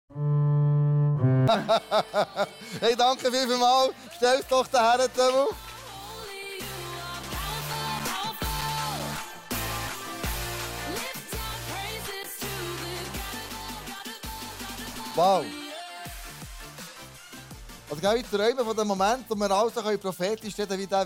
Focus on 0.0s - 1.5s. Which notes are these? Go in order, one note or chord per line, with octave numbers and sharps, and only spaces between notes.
D3
C3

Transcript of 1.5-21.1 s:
Hey, danke vielmals. Stell es doch daher, Timo. Wow. Also, gell, ich träume von dem Moment, wo wir also können prophetisch reden wie der